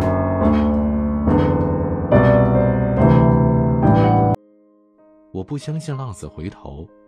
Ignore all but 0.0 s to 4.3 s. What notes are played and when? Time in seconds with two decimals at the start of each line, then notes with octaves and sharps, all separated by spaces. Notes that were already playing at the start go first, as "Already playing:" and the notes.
Already playing: F#1 F#2 D3
0.41 D2 D3
1.26 F#1 E2 D3
2.12 C2 B2 D5
2.55 C5
2.97 D2 C3 E3 C5
3.83 A1 G2 E3 G5
4.04 F#5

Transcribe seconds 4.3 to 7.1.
我不相信浪子回头，